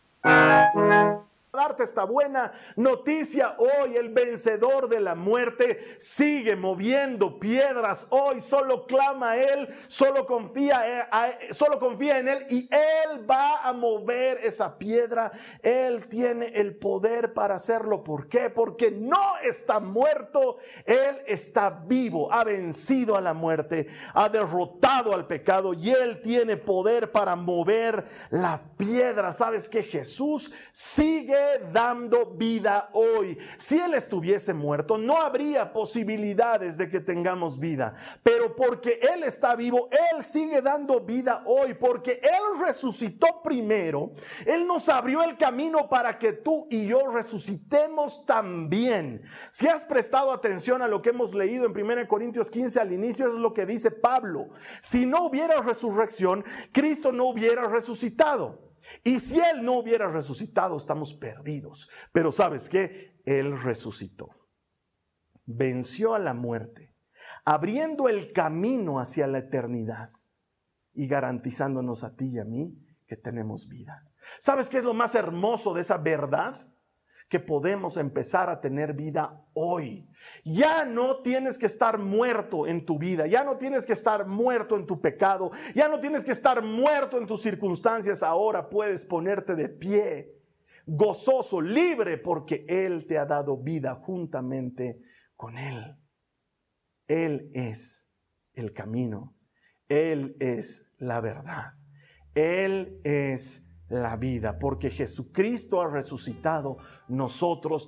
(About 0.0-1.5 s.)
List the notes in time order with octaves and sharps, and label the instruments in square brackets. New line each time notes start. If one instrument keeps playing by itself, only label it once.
[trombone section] C3 D#3 [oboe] F#5
[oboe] G#5
[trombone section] E3 G#3
[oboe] G#5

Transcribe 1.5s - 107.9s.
darte esta buena noticia hoy. El vencedor de la muerte sigue moviendo piedras hoy. Solo clama a Él, solo confía, eh, solo confía en Él y Él va a mover esa piedra. Él tiene el poder para hacerlo. ¿Por qué? Porque no está muerto, Él está vivo, ha vencido a la muerte, ha derrotado al pecado y Él tiene poder para mover la piedra sabes que Jesús sigue dando vida hoy. Si Él estuviese muerto, no habría posibilidades de que tengamos vida. Pero porque Él está vivo, Él sigue dando vida hoy. Porque Él resucitó primero, Él nos abrió el camino para que tú y yo resucitemos también. Si has prestado atención a lo que hemos leído en 1 Corintios 15 al inicio, es lo que dice Pablo. Si no hubiera resurrección, Cristo no hubiera resucitado. Y si Él no hubiera resucitado, estamos perdidos. Pero sabes qué? Él resucitó. Venció a la muerte, abriendo el camino hacia la eternidad y garantizándonos a ti y a mí que tenemos vida. ¿Sabes qué es lo más hermoso de esa verdad? Que podemos empezar a tener vida hoy. Ya no tienes que estar muerto en tu vida, ya no tienes que estar muerto en tu pecado, ya no tienes que estar muerto en tus circunstancias, ahora puedes ponerte de pie, gozoso, libre, porque Él te ha dado vida juntamente con Él. Él es el camino, Él es la verdad, Él es la vida, porque Jesucristo ha resucitado, nosotros